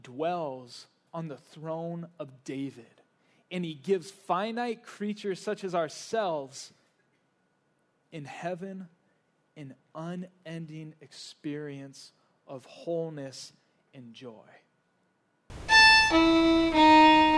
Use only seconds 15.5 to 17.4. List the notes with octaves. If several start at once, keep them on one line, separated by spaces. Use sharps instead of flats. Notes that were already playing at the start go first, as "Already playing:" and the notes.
A5
E4
D#4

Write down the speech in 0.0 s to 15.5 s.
dwells on the throne of David and he gives finite creatures such as ourselves in heaven an unending experience of wholeness and joy.